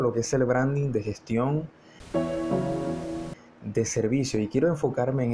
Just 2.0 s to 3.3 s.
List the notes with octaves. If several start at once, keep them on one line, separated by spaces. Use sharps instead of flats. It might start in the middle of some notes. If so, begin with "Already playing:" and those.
E2 C#5 E5
C#3 F#3
E2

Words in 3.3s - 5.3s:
de servicio y quiero enfocarme en